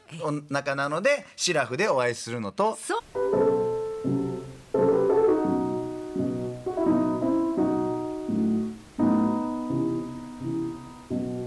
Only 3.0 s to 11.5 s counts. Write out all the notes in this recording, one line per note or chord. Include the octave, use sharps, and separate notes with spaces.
G4 B4
B4
B2 F#3 A4 C5
C3 F#3
C3 F#3 A4 C5
G4 B4
F#4 A4
D#4 F#4
B2 F#3
B2 F#3
F#4
E4
B2 F#3 B3 D#4
C4 E4
B2 F#3 D#4 F#4
A2 F#3
A2 F#3 B3 D#4
C3 E3
C3 E3
B2 F#3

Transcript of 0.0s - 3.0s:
お仲なのでシラフでお会いするのと